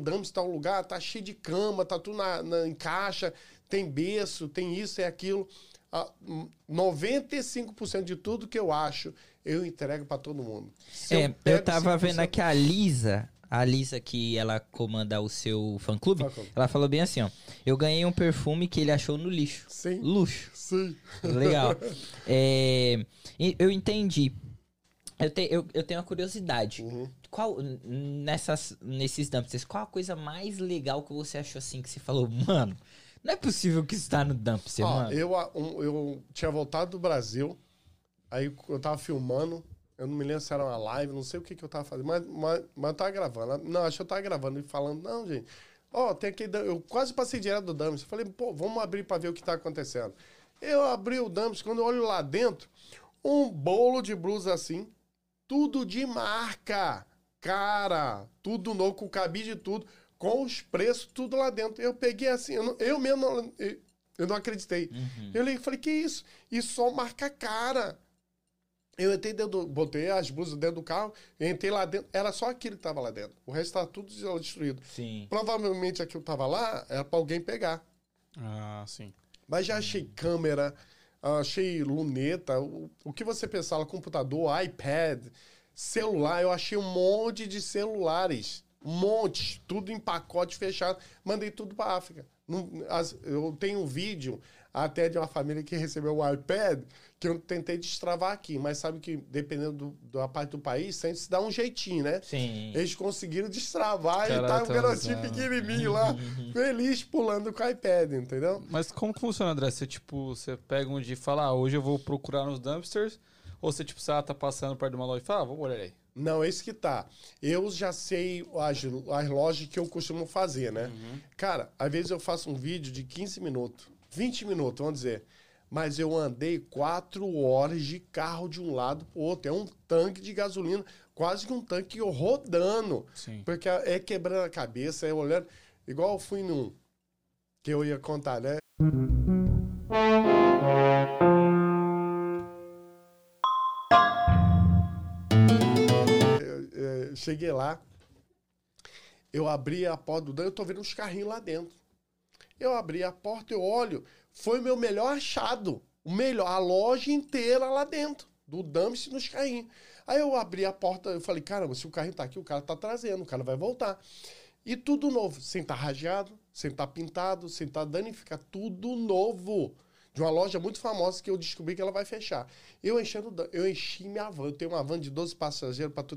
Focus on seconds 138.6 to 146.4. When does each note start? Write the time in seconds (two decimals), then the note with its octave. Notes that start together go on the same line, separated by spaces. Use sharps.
138.80 D#3
138.93 C3
139.09 B1
139.27 F#3
139.46 D#1
139.91 A3
140.23 D#2 C3 G#3 F4
140.60 C#3
141.21 F3
143.44 C6
143.91 F5 C6 D6 G#6
144.27 D1 F2 G#2 F3
145.31 A2
145.48 A#3
145.61 B2
145.76 A4
145.88 B2
146.07 A4
146.21 C3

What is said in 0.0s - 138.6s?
dumpster em tal lugar, tá cheio de cama, tá tudo na, na- em caixa, tem berço, tem isso e aquilo. Ah, hum, 95% de tudo que eu acho, eu entrego para todo mundo. Se É, eu, pego tava 5%, vendo aqui a Lisa, a Lisa que ela comanda o seu fã-clube, ela falou bem assim, ó. Eu ganhei um perfume que ele achou no lixo. Sim. Luxo. Sim. Legal. É, eu entendi. Eu, te- eu, eu tenho uma curiosidade. Uhum. Qual, nessas, nesses dumpsters, qual a coisa mais legal que você achou assim que você falou, mano, não é possível que isso tá no dumpster, Ó, mano? eu, eu tinha voltado do Brasil, aí eu tava filmando, eu não me lembro se era uma live, não sei o que, que eu tava fazendo, mas, mas, mas eu tava gravando. Não, acho que eu tava gravando e falando, não, gente, ó, tem aqui, eu quase passei direto do Dumpster. Falei, pô, vamos abrir pra ver o que tá acontecendo. Eu abri o Dumpster, quando eu olho lá dentro, um bolo de blusa assim, tudo de marca, cara, tudo novo, com cabide de tudo, com os preços, tudo lá dentro. Eu peguei assim, eu, não- eu mesmo não, eu, eu não acreditei. Eu liguei e falei, que isso? Isso só marca cara. Eu entrei dentro, do- botei as blusas dentro do carro, entrei lá dentro, era só aquilo que tava lá dentro. O resto tava tudo destruído. Sim. Provavelmente aquilo tava lá, era pra alguém pegar. Ah, sim. Mas já achei câmera, achei luneta, o, o que você pensava, computador, iPad, celular, eu achei um monte de celulares. Um monte, tudo em pacote fechado. Mandei tudo para África. Não- as- eu tenho um vídeo até de uma família que recebeu um iPad que eu tentei destravar aqui, mas sabe que dependendo do- da parte do país, sempre se dá um jeitinho, né? Sim. Eles conseguiram destravar e Caralho, tá um tá garotinho usando. pequenininho lá, feliz pulando com o iPad, entendeu? Mas como que funciona, André? Você, tipo, você pega um dia e fala, ah, hoje eu vou procurar nos dumpsters, ou você, tipo, você ah, tá passando perto de uma loja e fala, ah, vamos olhar aí. Não, esse que tá. Eu já sei as, as lojas que eu costumo fazer, né? Uhum. Cara, às vezes eu faço um vídeo de 15 minutos, 20 minutos, vamos dizer. Mas eu andei quatro horas de carro de um lado pro outro. É um tanque de gasolina, quase que um tanque eu rodando. Sim. Porque é quebrando a cabeça, é olhando. Igual eu fui num. Que eu ia contar, né?